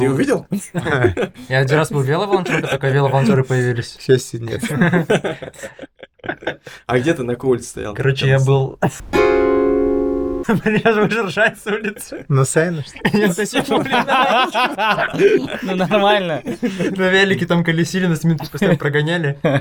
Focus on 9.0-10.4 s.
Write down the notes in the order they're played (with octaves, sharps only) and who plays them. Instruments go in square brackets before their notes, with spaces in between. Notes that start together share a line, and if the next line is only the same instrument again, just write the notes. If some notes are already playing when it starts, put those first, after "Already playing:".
[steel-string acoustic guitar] C#4 F4 F#4 G#4 C5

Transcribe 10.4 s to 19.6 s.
Меня же уже ржать с улицы. На Сайна, что ли? Ну, нормально. На велике там колесили, нас минут постоянно прогоняли.